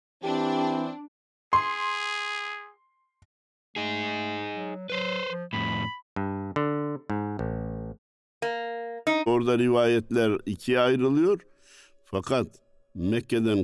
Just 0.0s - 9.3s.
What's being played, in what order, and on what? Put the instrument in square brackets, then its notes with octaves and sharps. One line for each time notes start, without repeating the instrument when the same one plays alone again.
[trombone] E3 [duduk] C4 [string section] D4 [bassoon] G4
[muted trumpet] G#4 [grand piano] C6
[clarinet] A3 [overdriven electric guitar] D#4 G#4
[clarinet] F#3
[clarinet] F#3 [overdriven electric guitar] B4 C5
[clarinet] F3
[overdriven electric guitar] F2 A2 [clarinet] B5
[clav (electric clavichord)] G2
D3
G#2
A1
[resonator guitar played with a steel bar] A#3
D#4